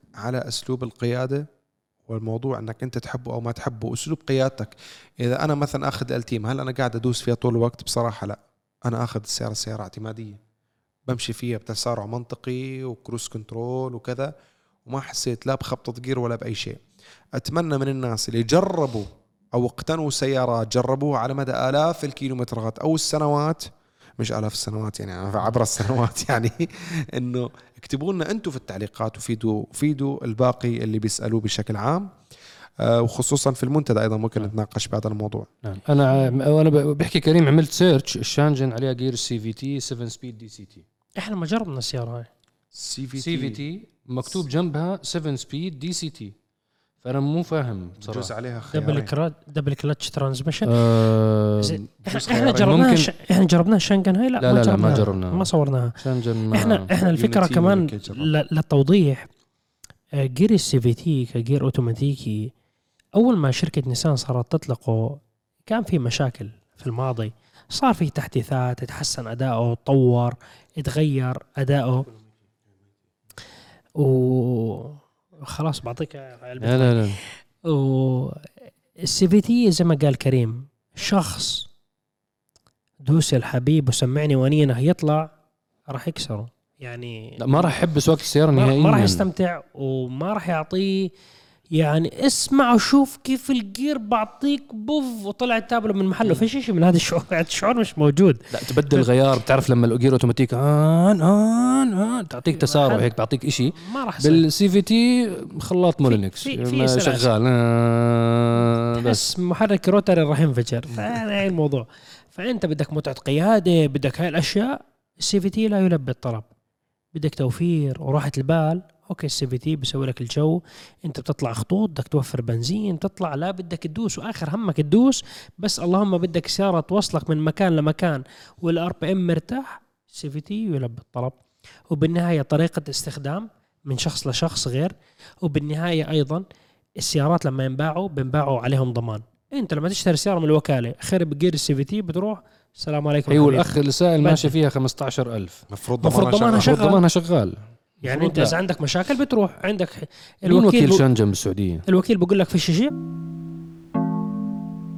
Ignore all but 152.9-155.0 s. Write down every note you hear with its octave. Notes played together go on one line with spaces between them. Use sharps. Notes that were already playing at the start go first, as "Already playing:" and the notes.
Already playing: E3 C4 E4
E3 G#3 C4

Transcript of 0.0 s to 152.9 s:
على أسلوب القيادة. والموضوع انك انت تحبه أو ما تحبه اسلوب قيادتك. إذا أنا مثلا أخذ ألتيما هل أنا قاعد أدوس فيها طول الوقت؟ بصراحة لا. أنا أخذ السياره سيارة اعتمادية. بمشي فيها بتسارع منطقي و cruise control وكذا وما حسيت لا بخبطة جير ولا بأي شيء. أتمنى من الناس اللي جربوا أو اقتنوا سيارات جربوها على مدى آلاف الكيلومترات أو السنوات. مش آلاف السنوات يعني عبر السنوات يعني إنه اكتبوا لنا أنتم في التعليقات وفيدوا فيدوا الباقي اللي بيسألوه بشكل عام. آه، وخصوصا في المنتدى أيضا ممكن نتناقش بهذا الموضوع. نعم. أنا وأنا بحكي كريم عملت search الشانجن عليها جير سي في تي 7 سبيد دي سي تي إحنا ما جربنا السياره هاي CV CVT مكتوب جنبها 7 speed DCT فأنا مو فاهم بجوز بصراحه عليها double خيارين. كرات double clutch transmission بجوز إحنا. جربناها ش... إحنا جربناها الشانجان هاي؟ لا, لا، لا، لا، ما جربناها. ما صورناها. شانجن ما إحنا إحنا الفكرة كمان؟ ل- للتوضيح. جير ال CVT كجير اوتوماتيكي أول ما شركة نيسان صارت تطلقه كان في مشاكل في الماضي. صار في تحديثات تحسن أداؤه تطور تغير أداؤه. و خلاص بعطيك لا لا لا. وال CVT زي ما قال كريم شخص دوس الحبيب وسمعني وانينه يطلع راح يكسره. يعني لا ما راح احب سواقة السيارة نهائيا. ما راح يستمتع وما راح يعطيه يعني اسمع وشوف كيف الجير بعطيك بوف وطلع التابلو من محله. فيش شيء من هذا الشعور؟ الشعور مش موجود. لا تبدل غيار بتعرف لما ال gear automatic آن آن آن تعطيك تسارع حد- هيك بعطيك إشي. ما راح بال CVT خلاط مولينكس. شغال. آه، بس. محرك rotary راح ينفجر فهذا هي الموضوع. فأنت بدك متعة قيادة بدك هاي الأشياء ال CVT لا يلبي الطلب. بدك توفير وراحة البال. okay ال CVT بيسوي لك الجو أنت بتطلع خطوط بدك توفر بنزين تطلع لا بدك تدوس وآخر همك تدوس بس اللهم بدك سيارة توصلك من مكان لمكان وال RPM مرتاح ال CVT يلبي الطلب وبالنهاية طريقة استخدام من شخص لشخص غير وبالنهاية أيضا السيارات لما ينباعوا بينباعوا عليهم ضمان أنت لما تشتري سيارة من الوكالة خرب gear ال CVT بتروح السلام عليكم أيوه. الأخ اللي سائل. ماشي فيها 15000 المفروض مفروض ضمانها شغال. شغال. المفروض ضمانها شغال يعني انت. اذا عندك مشاكل بتروح. عندك مين وكيل الوكيل Changan بالسعوديه الوكيل بقول لك في شيء